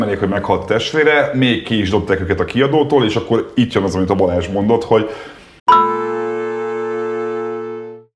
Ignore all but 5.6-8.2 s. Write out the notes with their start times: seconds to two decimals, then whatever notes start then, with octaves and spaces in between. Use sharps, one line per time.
5.68 A#2 A4 B5 E6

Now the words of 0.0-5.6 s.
elég, hogy meghalt testvére, még ki is dobták őket a kiadótól, és akkor itt jön az, amit a Balázs mondott, hogy